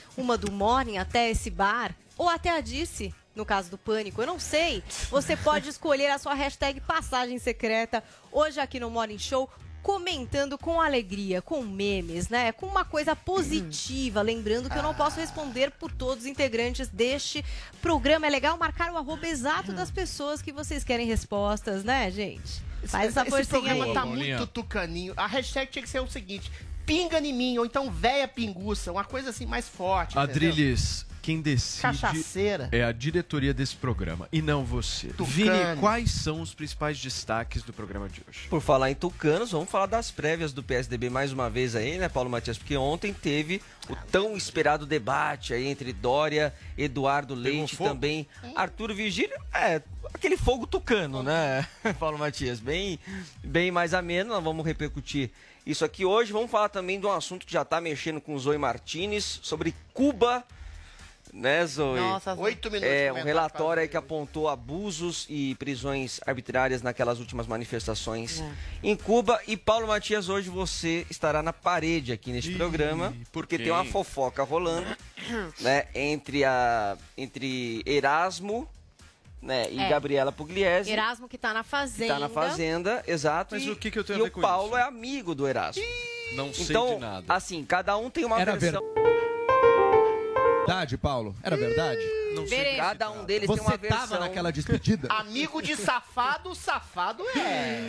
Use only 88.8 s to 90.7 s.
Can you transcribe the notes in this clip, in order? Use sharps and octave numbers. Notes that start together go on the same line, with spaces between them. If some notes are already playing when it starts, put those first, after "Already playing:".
Already playing: A4
A4
A#4
C5
A#4
G4
A4
C5
A#4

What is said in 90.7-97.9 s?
verdade, Paulo? Era verdade? Não sei. Cada um deles tem Você uma versão. tava naquela despedida? Amigo de safado, safado é.